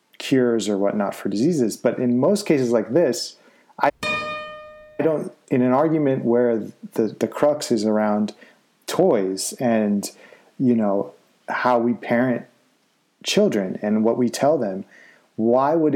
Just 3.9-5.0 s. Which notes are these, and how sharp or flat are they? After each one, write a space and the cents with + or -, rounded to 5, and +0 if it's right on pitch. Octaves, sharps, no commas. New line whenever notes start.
D#5 -30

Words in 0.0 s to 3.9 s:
cures or whatnot for diseases. But in most cases like this, I